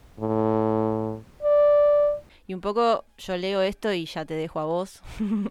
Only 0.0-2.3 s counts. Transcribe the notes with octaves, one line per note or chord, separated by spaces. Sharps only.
A2
D5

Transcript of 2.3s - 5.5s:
Y un poco yo leo esto y ya te dejo a vos,